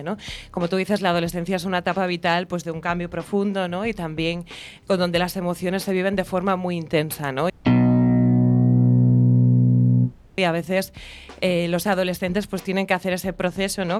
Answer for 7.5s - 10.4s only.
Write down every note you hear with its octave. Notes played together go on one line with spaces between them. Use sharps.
B1 B2 D#4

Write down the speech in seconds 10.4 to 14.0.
Y a veces eh, los adolescentes pues, tienen que hacer ese proceso, ¿no?